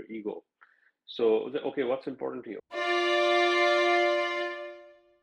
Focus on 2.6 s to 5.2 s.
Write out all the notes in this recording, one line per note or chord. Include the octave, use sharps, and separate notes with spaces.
F4 D5